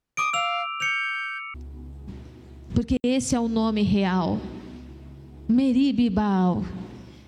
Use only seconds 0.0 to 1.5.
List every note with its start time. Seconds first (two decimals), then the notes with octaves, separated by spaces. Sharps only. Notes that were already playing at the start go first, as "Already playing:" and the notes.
0.17 D6 D#6 D7
0.33 F5 E6 F7
0.80 G6 C#7 F7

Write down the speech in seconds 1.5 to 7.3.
Porque esse é o nome real. Meribe Baal.